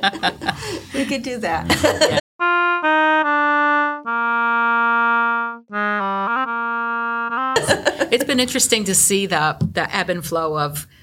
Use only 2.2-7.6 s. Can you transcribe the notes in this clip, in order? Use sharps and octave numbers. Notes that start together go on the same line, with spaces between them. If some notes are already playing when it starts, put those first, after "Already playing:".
F4
D#4
D4
A#3
G#3
G3
A#3
C4
A#3
A#3
C4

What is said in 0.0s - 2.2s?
We could do that.